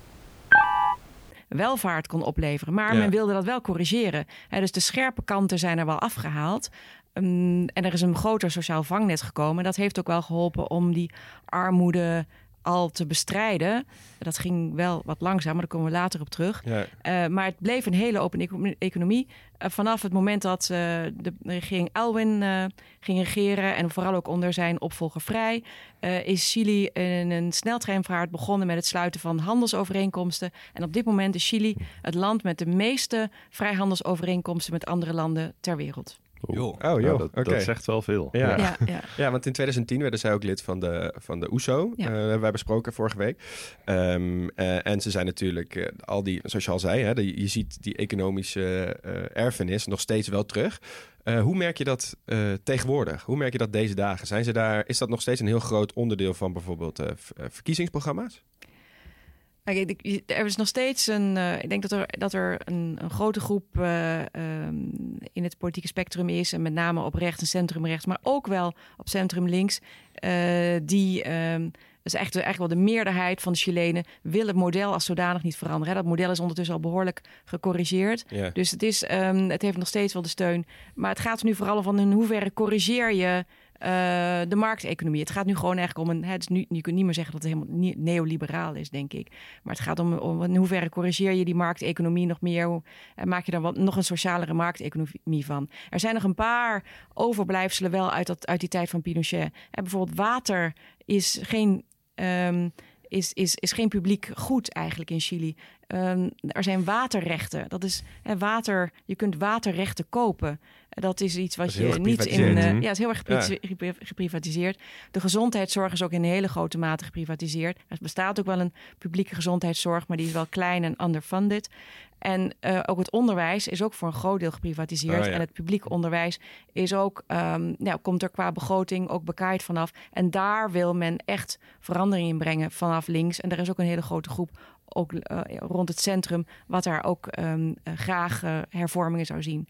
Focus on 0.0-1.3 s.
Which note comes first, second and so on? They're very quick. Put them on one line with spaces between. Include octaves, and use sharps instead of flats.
G6 G#5 A5 D6 B5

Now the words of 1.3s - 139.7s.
welvaart kon opleveren. Maar Ja. men wilde dat wel corrigeren. Hè, dus de scherpe kanten zijn er wel afgehaald. Ehm, en er is een groter sociaal vangnet gekomen. Dat heeft ook wel geholpen om die armoede al te bestrijden. Dat ging wel wat langzaam, maar daar komen we later op terug. Ja. Uh, maar het bleef een hele open eco economie. Uh, vanaf het moment dat uh, de regering Alwin ging regeren... en vooral ook onder zijn opvolger Vrij... is Chili in een sneltreinvaart begonnen met het sluiten van handelsovereenkomsten. En op dit moment is Chili het land met de meeste vrijhandelsovereenkomsten... met andere landen ter wereld. Oh, oh joh. Nou, dat, zegt wel veel. Ja. Ja, ja. Ja, want in 2010 werden zij ook lid van de, van de OESO. Ja. Eh, hebben wij besproken vorige week. Ehm, eh, en ze zijn natuurlijk eh, al die, zoals je al zei, hè, de- je ziet die economische eh, erfenis nog steeds wel terug. Eh, hoe merk je dat eh, tegenwoordig? Hoe merk je dat deze dagen? Zijn ze daar, is dat nog steeds een heel groot onderdeel van bijvoorbeeld verkiezingsprogramma's? Er is nog steeds een. eh, ik denk dat er, dat er een, een grote groep eh, ehm, in het politieke spectrum is. En met name op rechts en centrumrechts, maar ook wel op centrum links. eh, die. Dus echt, eigenlijk wel de meerderheid van de Chilenen wil het model als zodanig niet veranderen. Dat model is ondertussen al behoorlijk gecorrigeerd. Ja. Dus het, is, ehm, het heeft nog steeds wel de steun. Maar het gaat er nu vooral om van in hoeverre corrigeer je eh, de markteconomie. Het gaat nu gewoon eigenlijk om een. Het is nu, je kunt niet meer zeggen dat het helemaal neoliberaal is, denk ik. Maar het gaat om, om in hoeverre corrigeer je die markteconomie nog meer. En maak je er wat, nog een socialere markteconomie van. Er zijn nog een paar overblijfselen wel uit, dat, uit die tijd van Pinochet. En bijvoorbeeld water is geen. Ehm, is, is, is geen publiek goed eigenlijk in Chili. Ehm, er zijn waterrechten. Dat is hè, water. Je kunt waterrechten kopen. Dat is iets wat is je niet in. eh, ja, het is heel erg gepri- gepri- geprivatiseerd. De gezondheidszorg is ook in hele grote mate geprivatiseerd. Er bestaat ook wel een publieke gezondheidszorg, maar die is wel klein en underfunded. En eh, ook het onderwijs is ook voor een groot deel geprivatiseerd. Oh, ja. En het publiek onderwijs is ook, ehm, nou, komt er qua begroting ook bekaaid vanaf. En daar wil men echt verandering in brengen vanaf links. En er is ook een hele grote groep ook eh, rond het centrum, wat daar ook ehm, eh, graag eh, hervormingen zou zien.